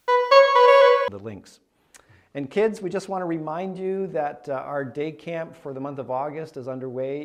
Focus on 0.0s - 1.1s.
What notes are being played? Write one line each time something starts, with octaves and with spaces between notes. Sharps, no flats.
B4
C#5
B4
C#5
B4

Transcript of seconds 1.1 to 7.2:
the links. And kids, we just want to remind you that uh, our day camp for the month of August is underway.